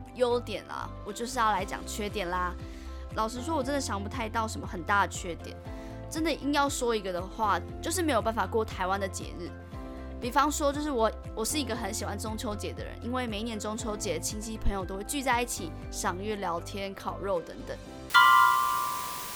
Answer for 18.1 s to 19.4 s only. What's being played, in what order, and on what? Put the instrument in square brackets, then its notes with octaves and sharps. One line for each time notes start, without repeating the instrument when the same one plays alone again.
[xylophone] B5 C6 D6 F6 B6